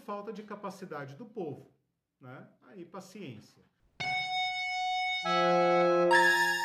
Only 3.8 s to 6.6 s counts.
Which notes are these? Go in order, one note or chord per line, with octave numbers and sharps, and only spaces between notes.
F#5
F3 E5 G#5
G#5 A#5 G#6 A6